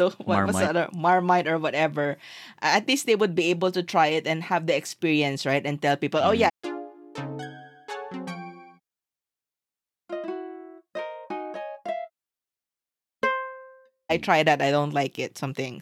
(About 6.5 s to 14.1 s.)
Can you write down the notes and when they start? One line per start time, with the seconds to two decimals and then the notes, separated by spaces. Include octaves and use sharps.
6.63 D4 F4 G#4
7.15 C#3 C4 D#4 A4
7.39 F#5 G6 G#6
7.88 G#4 A4 C#5 F#5 G#5 A5
8.11 F#3 C4
8.27 F3 G5 C#6 D7
10.09 F4 D#5
10.24 E4 F#4
10.95 A#4 C5 D#5
11.30 D#4 F#4 D#5 G#5
11.54 C#5 D#5 G#5
11.85 E5 F5
13.23 C5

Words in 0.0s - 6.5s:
the, what was Marmite. the other, Marmite or whatever, at least they would be able to try it and have the experience, right? And tell people, oh, yeah,